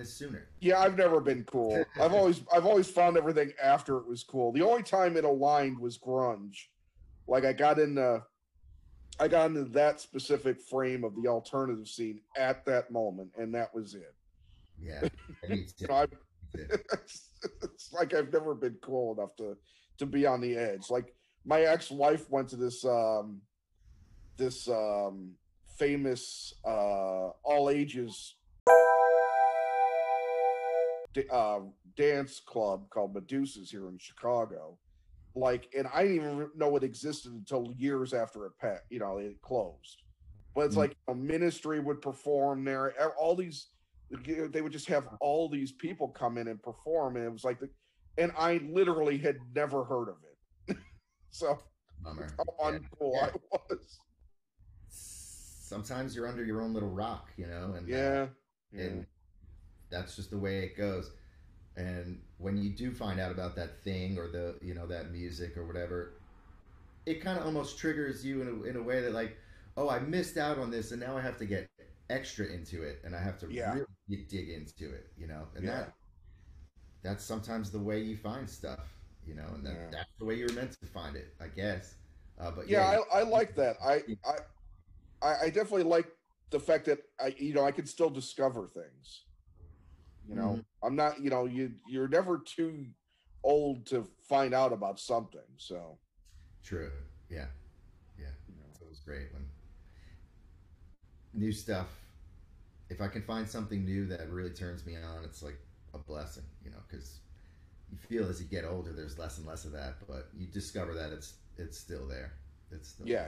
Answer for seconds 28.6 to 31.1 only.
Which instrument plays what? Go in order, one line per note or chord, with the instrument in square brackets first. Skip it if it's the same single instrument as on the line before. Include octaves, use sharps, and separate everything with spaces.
[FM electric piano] B4 E5 G5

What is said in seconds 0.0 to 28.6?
this sooner? yeah, I've never been cool. I've always I've always found everything after it was cool. The only time it aligned was grunge. Like I got in, into I got into that specific frame of the alternative scene at that moment, and that was it. Yeah. You know, I, it's, it's like I've never been cool enough to to be on the edge. Like my ex-wife went to this um this um famous uh all ages